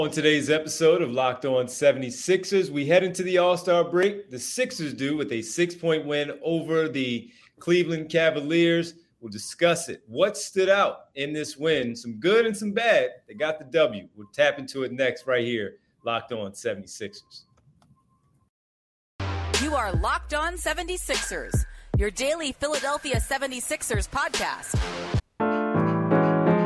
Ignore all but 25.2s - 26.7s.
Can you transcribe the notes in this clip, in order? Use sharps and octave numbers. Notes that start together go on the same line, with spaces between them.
A3 D4 F4
A2 E3 G3
E3 G#3 C#4 F#4
F3 G#3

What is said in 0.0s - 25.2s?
On today's episode of Locked On 76ers, we head into the All Star break. The Sixers do with a six point win over the Cleveland Cavaliers. We'll discuss it. What stood out in this win? Some good and some bad. They got the W. We'll tap into it next, right here, Locked On 76ers. You are Locked On 76ers, your daily Philadelphia 76ers podcast.